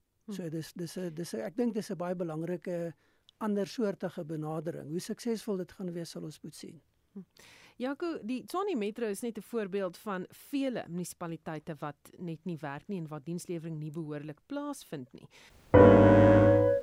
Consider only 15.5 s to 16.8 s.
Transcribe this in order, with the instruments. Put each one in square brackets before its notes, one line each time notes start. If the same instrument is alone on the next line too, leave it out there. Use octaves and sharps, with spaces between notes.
[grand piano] G1 G3 A#3 [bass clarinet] G#2 [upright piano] B4 [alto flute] C#5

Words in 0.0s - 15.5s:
Hm. So dis dis 'n dis 'n ek dink dis 'n baie belangrike ander soortige benadering. Hoe suksesvol dit gaan wees sal ons moet sien. Jaco, die Tshwane Metro is net 'n voorbeeld van vele munisipaliteite wat net nie werk nie en waar dienslewering nie behoorlik plaasvind nie.